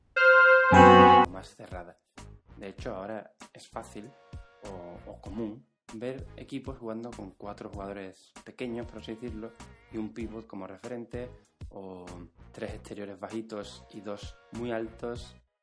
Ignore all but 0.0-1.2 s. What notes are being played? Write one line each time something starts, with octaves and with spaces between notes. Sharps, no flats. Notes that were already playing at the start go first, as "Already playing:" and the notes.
C5 F6
F#2 B3 C4 F#4 B4 G#5